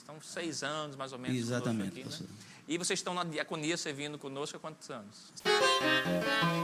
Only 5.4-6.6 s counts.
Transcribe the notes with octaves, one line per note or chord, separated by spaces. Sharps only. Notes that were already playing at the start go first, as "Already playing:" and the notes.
A3 F#4 G#4
F4 G4 C5
C3 D#4
F2
A3 C#4
E3